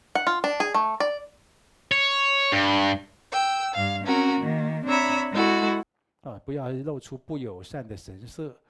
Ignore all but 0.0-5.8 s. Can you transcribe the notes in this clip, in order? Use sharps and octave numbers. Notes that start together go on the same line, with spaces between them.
F#5
F4
D4
G#4
A3
D5
C#5
G2
G5 E6
G2 F5
C4 C#4 F#4 A#4
D#3 A#3
C4 D4 C#5 E5 A#5 B5
G#3 E4 F#4 A4